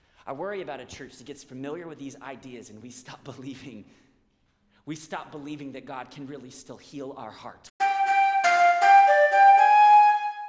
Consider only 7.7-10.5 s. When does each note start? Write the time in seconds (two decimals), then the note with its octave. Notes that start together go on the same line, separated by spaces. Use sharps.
7.80 G5
8.06 G5
8.44 F5
8.82 G5
9.08 D5
9.32 G5
9.58 G#5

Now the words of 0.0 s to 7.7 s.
I worry about a church that gets familiar with these ideas and we stop believing. We stop believing that God can really still heal our hearts.